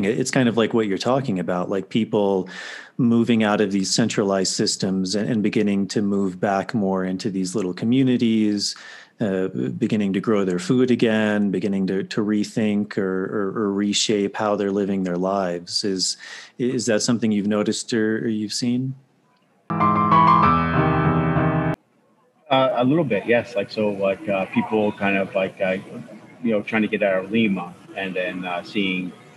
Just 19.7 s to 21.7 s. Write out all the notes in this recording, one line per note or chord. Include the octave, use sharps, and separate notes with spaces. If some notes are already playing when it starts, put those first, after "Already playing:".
Already playing: G#2 E3 D6 E6
G#2 C6 D6
C6 D6
E3 B5 C#6
C6 D6
E2 D6 E6
C3 D#3
E2
C3 D#3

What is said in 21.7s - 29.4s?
Uh, a little bit, yes. Like so, like uh, people kind of like uh, you know trying to get out of Lima and then uh, seeing